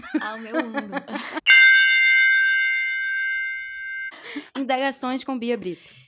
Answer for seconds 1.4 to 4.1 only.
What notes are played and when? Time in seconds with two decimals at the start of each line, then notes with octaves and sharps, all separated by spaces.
1.46 G6 C7 C#7 F7 F#7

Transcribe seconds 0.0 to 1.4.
Ao meu mundo.